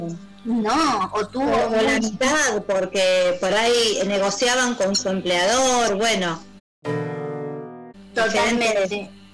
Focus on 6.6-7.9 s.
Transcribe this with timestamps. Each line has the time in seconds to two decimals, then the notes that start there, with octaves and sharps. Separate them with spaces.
6.85 B2 D3 E3 A#3 D4 A4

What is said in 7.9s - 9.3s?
Totalmente.